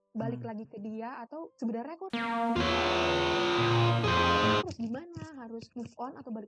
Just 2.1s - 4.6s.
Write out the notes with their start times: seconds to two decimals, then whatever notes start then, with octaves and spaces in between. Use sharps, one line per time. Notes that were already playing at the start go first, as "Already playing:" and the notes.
2.13 A#3
2.56 E2 F4 C#5
3.58 A#2
4.04 F2 G#4 C5
4.43 A2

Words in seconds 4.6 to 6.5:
harus gimana harus move on atau balik